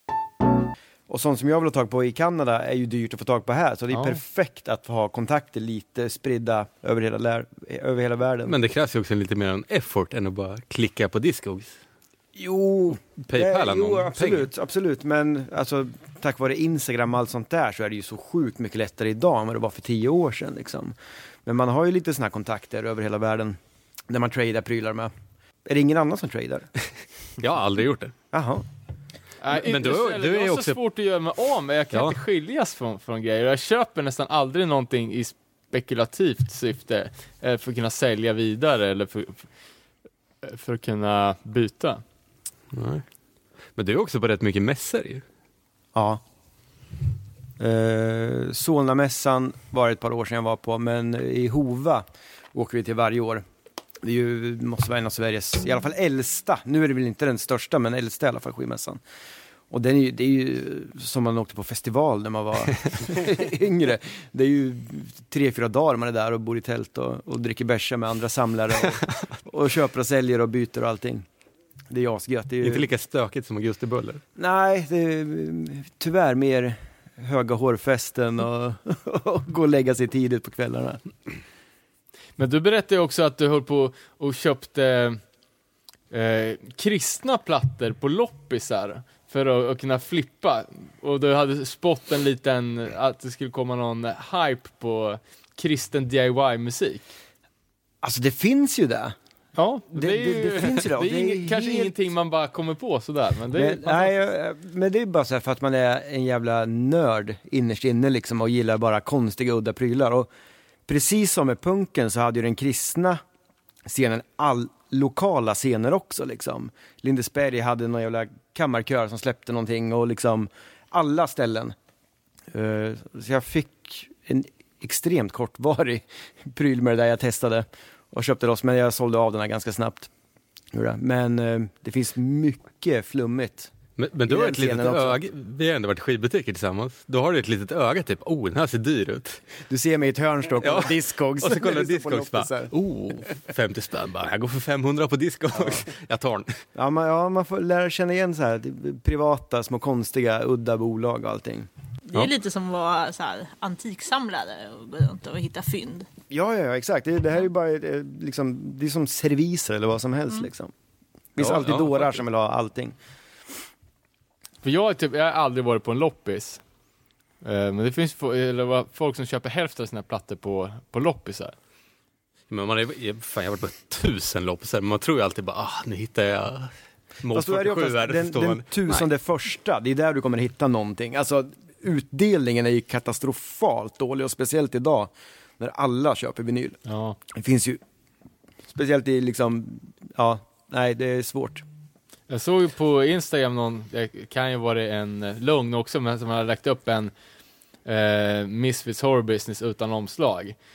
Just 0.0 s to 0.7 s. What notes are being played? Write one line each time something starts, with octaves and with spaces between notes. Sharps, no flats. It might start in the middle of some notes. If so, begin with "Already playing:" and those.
A5
B1 B2 A3 C#4 A5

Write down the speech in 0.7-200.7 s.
Och sånt som jag vill ha tag på i Kanada är ju dyrt att få tag på här, så det är Ja. perfekt att ha kontakter lite spridda över hela, lär, över hela världen. Men det krävs ju också lite mer en effort än att bara klicka på Discogs. Jo, Paypala det- jo absolut, absolut. Men alltså, tack vare Instagram och allt sånt där så är det ju så sjukt mycket lättare idag än vad det var för tio år sedan. Liksom. Men man har ju lite sådana kontakter över hela världen där man tradar prylar med. Är det ingen annan som tradar? Jag har aldrig gjort det. Jaha. Nej, Men du- du eller är jag har så också- svårt att göra mig av med, jag kan Ja. inte skiljas från, från grejer. Jag köper nästan aldrig någonting i spekulativt syfte eh, för att kunna sälja vidare eller för, för, för att kunna byta. Nej. Men du är också på rätt mycket mässor ju. Ja. Eh, Solnamässan var det ett par år sedan jag var på, men i Hova åker vi till varje år. Det är ju, måste vara en av Sveriges, i alla fall äldsta, nu är det väl inte den största, men äldsta i alla fall skivmässan. Och den är ju, det är ju som man åkte på festival när man var yngre. Det är ju tre, fyra dagar man är där och bor i tält och, och dricker bärsa med andra samlare och, och köper och säljer och byter och allting. Det är asgött. Det är ju... Inte lika stökigt som Augusti Buller. Nej, det är tyvärr mer höga hårfästen och, och gå och lägga sig tidigt på kvällarna. Men du berättade ju också att du höll på och köpte eh, kristna plattor på loppisar för att, att kunna flippa. Och du hade spått en liten, att det skulle komma någon hype på kristen DIY-musik. Alltså det finns ju det. Ja, Det- det, är det- ju, det finns ju det, det är det är kanske helt- ingenting man bara kommer på sådär, men det är Men, nej, jag- men det är bara så för att man är en jävla nörd innerst inne liksom och gillar bara konstiga udda prylar. Och precis som med punken så hade ju den kristna scenen all lokala scener också liksom. Lindesberg hade någon jävla kammarkör som släppte någonting och liksom alla ställen. Eh, så jag fick en extremt kortvarig pryl med det där jag testade och köpte loss, men jag sålde av den här ganska snabbt. Men eh, det finns mycket flummigt. Men, men du har ett litet öga. Vi har ändå varit skivbutiker tillsammans. Då har du ett litet öga typ. Oh, den här ser dyr ut. Du ser mig i ett hörn stå och kolla Ja. Discogs. Och så kollar du Discogs bara. Oh, 50 spänn bara. Jag går för 500 på Discogs. Jag tar den. Ja, man, ja, man får lära känna igen så här privata, små konstiga, udda bolag och allting. Det är Ja. lite som att vara så här, antiksamlare och gå runt och hitta fynd. Ja, ja, ja exakt. Det, det här är ju bara eh, liksom, det är som serviser eller vad som helst liksom. Det finns Ja, alltid ja, dårar faktiskt. som vill ha allting. För jag, typ, jag har aldrig varit på en loppis. Eh, men det finns fo- eller, vad- folk som köper hälften av sina plattor på, på loppisar. Men man är, fan, jag har varit på tusen loppisar. men Man tror ju alltid bara, ah, nu hittar jag det 47 oftast här. den, den man- tusende första, det är där du kommer hitta någonting. Alltså utdelningen är ju katastrofalt dålig och speciellt idag när alla köper vinyl. Ja. Det finns ju, speciellt i liksom, ja, nej det är svårt. Jag såg ju på Instagram någon, det kan ju vara en eh, lögn också, men som hade lagt upp en eh, Misfits Horror Business utan omslag.